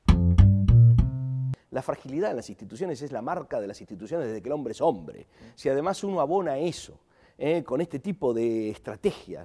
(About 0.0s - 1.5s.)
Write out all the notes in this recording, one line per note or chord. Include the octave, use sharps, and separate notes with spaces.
F2
G2
A#2
C3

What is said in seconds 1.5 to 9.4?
La fragilidad en las instituciones es la marca de las instituciones desde que el hombre es hombre. Mm. Si además uno abona eso eh, con este tipo de estrategia.